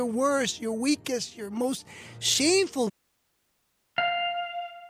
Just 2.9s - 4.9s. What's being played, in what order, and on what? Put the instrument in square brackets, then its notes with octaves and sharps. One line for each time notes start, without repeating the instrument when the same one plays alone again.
[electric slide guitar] F5